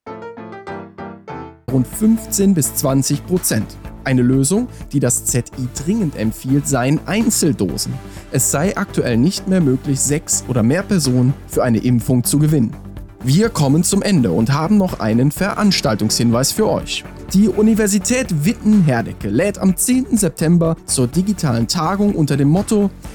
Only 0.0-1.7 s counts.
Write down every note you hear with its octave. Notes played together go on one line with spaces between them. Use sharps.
A2 F3 A3 A4
A#4
A2 F3 A3
G4
G2 E3 G3 A#3 G4
G2 E3 G3 A#3 G4
E2 C3 E3 A4